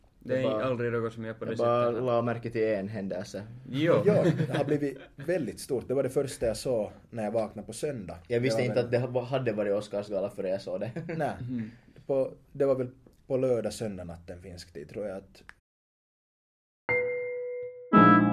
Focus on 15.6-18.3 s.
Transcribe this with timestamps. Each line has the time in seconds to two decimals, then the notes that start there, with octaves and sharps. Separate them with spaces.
16.89 B4 C7
17.93 A#1 G#3 D#4 E4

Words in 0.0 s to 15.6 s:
Det är bara- aldrig något som jag på det Jag bara sättet... la märke till en händelse. Jo. Ja, det har blivit väldigt stort. Det var det första jag såg när jag vaknade på söndag. Jag visste var inte väl- att det hade varit Oscarsgala före jag såg det. Nej. På, det var väl på lördag söndag natten finsk tid tror jag att